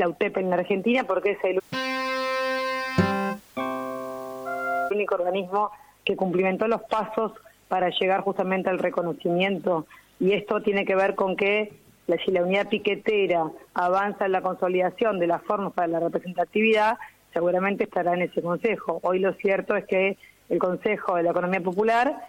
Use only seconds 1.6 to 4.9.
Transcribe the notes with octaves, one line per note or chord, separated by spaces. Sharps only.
C4 C5
G3
C3 C5 C#6 D6
F5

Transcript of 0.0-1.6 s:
la UTEP en la Argentina porque es el